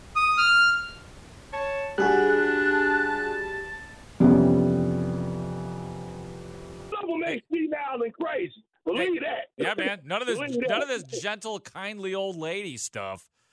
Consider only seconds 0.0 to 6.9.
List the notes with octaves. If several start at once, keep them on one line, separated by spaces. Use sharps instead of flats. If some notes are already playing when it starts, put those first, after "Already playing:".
D#6
F6
C#5 A5
G3 D4 F#4 G#4 A5 F#6
F2 C3 E3 G3 B3 C#4